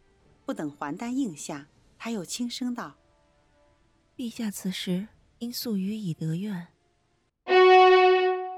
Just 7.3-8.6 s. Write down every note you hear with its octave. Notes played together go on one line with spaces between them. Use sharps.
F#4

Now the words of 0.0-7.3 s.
不等还丹应下，他又轻声道：“陛下此时应速予以得愿。”